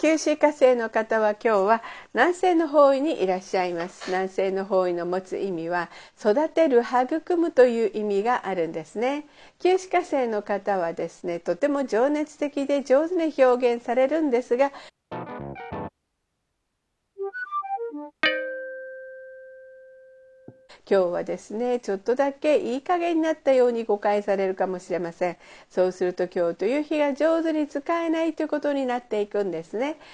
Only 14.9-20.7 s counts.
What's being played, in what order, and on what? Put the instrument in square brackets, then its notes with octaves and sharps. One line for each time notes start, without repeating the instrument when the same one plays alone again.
[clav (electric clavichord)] B2 F3 D#4 A4
G#3 B3 D4
C#2
A#4 F#5 G5
E2 G2 C#3 A3 D#4 A5
[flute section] G4
F#6
D6
G5
A#4
D4
[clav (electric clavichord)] D#4 D5 [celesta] C5 G6